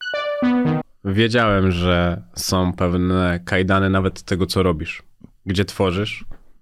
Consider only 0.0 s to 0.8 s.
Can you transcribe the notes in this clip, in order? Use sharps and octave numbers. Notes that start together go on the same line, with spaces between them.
F#6
D5
B3
D#3